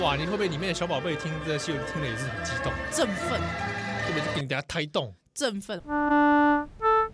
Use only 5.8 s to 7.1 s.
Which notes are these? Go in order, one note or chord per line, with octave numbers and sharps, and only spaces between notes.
D4
D4
A4